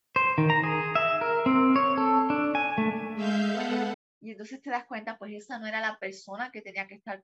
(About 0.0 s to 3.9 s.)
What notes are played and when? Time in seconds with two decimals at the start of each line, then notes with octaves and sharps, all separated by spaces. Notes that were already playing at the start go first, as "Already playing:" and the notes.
0.16 C5
0.38 D#3
0.50 A#5
0.63 G#4
0.95 E5
1.21 A#4
1.46 C4
1.76 C#5
1.97 A4
2.30 D4
2.55 G#5
2.78 A3
3.14 G#3 E5 F5 G6
3.51 B3 A4 F#5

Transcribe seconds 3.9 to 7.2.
y entonces te das cuenta, pues esa no era la persona que tenía que estar